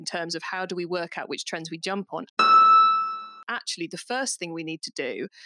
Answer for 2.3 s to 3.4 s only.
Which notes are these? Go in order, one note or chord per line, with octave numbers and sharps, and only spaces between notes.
E6